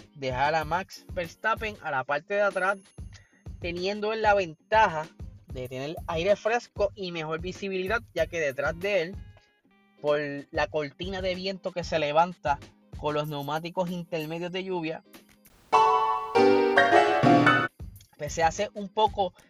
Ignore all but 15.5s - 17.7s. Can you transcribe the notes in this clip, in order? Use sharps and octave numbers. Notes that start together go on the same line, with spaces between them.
A4 F#5 A5 B5 C#6
B3 D4 G4 A#4
C#5 F5 G6 A#6
F4 G#4 D5 E5 F#5
B2 D3 E3 C4 F4
D#6 E6 F#6 A6 C#7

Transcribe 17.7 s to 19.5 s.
pues se hace un poco